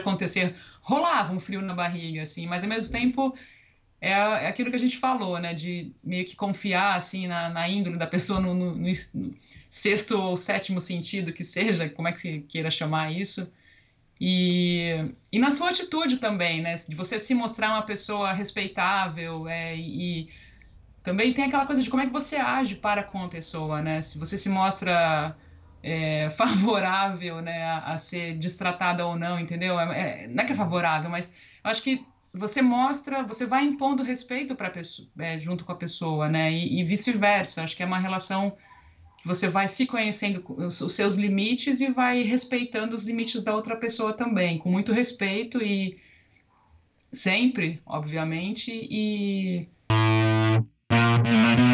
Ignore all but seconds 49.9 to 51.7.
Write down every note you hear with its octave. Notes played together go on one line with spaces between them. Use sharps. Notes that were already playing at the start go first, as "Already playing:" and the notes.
Already playing: A2
A#2
A#2
A2
A#2
B2